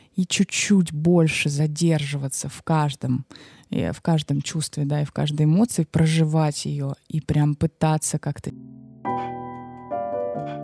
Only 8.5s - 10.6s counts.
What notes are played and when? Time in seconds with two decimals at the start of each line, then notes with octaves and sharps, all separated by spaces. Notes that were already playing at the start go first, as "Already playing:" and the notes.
Already playing: D2 C3
9.05 E2 B2 B3 G5 B5
9.91 D5 F5
10.12 B4 D5
10.34 D2 D3 A3 D5 F5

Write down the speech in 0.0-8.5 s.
и чуть-чуть больше задерживаться в каждом, и в каждом чувстве, да, и в каждой эмоции, проживать ее и прям пытаться как-то